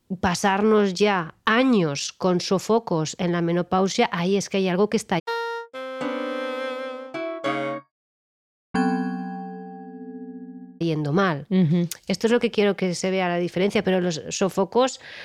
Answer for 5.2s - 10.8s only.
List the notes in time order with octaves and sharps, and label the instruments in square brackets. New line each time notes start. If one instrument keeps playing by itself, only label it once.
[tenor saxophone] A#4
C4
[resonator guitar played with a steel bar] B3 C#4 D4
E4 F#4
[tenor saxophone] C#3 [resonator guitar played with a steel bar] A#3 D#4 C#5
[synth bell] F#3 B3 C4 A4 G5 G#6